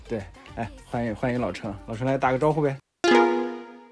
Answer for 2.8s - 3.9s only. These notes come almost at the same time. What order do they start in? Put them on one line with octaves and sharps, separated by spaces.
F4 G#4 B3 A#4